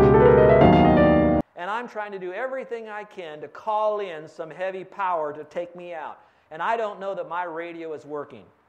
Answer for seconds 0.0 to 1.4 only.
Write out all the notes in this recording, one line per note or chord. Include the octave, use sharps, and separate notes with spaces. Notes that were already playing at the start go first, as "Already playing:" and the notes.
Already playing: C#2 B2 G#3 G4
A4
B4
A#4
D#5
E5
D#2 D#3 F#3 B3 F5
F5
D#5
D5